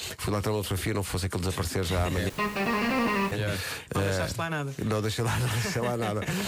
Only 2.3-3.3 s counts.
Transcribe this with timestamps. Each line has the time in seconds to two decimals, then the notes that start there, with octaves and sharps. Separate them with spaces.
2.39 G#3
2.56 G3
2.66 A#3
2.73 G#3
2.82 A#3
2.91 C4
2.99 A#3
3.07 G#3
3.15 G3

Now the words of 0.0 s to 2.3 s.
fui lá ter uma fotografia, não fosse aquele desaparecer já amanhã.